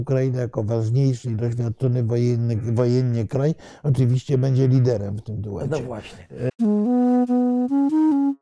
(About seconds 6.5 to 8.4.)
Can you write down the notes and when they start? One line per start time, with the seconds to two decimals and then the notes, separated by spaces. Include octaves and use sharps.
6.59 A#3
6.65 G#3
6.86 B3
7.28 B3
7.69 C#4
7.90 D#4
8.12 C#4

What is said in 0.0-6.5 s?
Ukraina jako ważniejszy i doświadczony wojenny, wojennie kraj oczywiście będzie liderem w tym duecie. No właśnie.